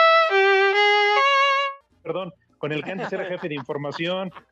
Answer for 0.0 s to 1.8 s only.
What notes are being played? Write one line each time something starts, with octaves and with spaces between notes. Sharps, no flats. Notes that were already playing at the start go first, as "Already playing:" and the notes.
Already playing: E5
G4
G#4
C#5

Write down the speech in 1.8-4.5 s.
perdón, con el que antes era jefe de información.